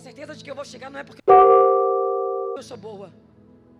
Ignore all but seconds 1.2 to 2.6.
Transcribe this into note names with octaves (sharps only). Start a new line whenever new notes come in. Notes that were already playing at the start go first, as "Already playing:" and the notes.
G4 A#4 C5 F#5 D6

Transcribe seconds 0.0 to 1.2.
certeza de que eu vou chegar não é porque